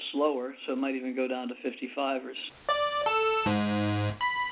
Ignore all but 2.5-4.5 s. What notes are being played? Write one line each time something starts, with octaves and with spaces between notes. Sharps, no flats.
D5
A4
G#2
B5